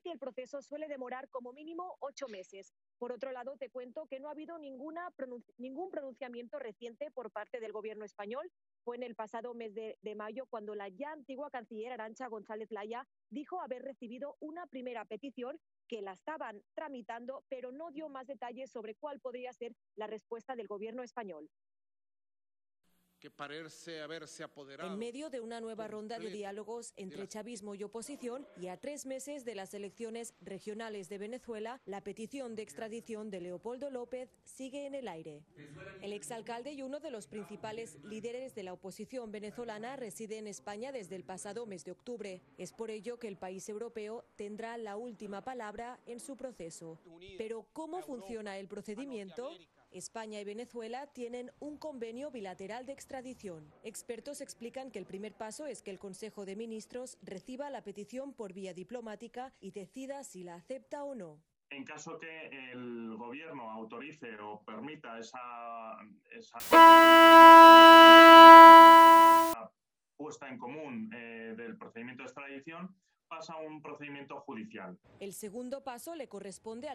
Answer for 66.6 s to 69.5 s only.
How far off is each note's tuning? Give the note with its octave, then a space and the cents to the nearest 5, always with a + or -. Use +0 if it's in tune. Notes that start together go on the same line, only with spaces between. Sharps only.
E4 +0 B5 +0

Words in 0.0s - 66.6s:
que el proceso suele demorar como mínimo ocho meses. Por otro lado, te cuento que no ha habido ningún pronunciamiento reciente por parte del gobierno español. Fue en el pasado mes de, de mayo cuando la ya antigua canciller Arancha González Laya dijo haber recibido una primera petición que la estaban tramitando, pero no dio más detalles sobre cuál podría ser la respuesta del gobierno español que parece haberse apoderado. En medio de una nueva ronda de diálogos entre chavismo y oposición y a tres meses de las elecciones regionales de Venezuela, la petición de extradición de Leopoldo López sigue en el aire. El exalcalde y uno de los principales líderes de la oposición venezolana reside en España desde el pasado mes de octubre. Es por ello que el país europeo tendrá la última palabra en su proceso. Pero ¿cómo funciona el procedimiento? España y Venezuela tienen un convenio bilateral de extradición. Expertos explican que el primer paso es que el Consejo de Ministros reciba la petición por vía diplomática y decida si la acepta o no. En caso que el Gobierno autorice o permita esa,